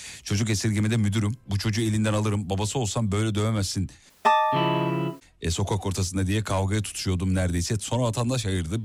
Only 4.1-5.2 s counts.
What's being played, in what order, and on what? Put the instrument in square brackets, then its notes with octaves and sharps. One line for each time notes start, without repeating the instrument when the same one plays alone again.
[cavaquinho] D#5 A5 D6
[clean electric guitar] C#3 F3 E4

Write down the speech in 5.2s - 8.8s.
E, sokak ortasında diye kavgaya tutuşuyordum neredeyse. Sonra vatandaş ayırdı.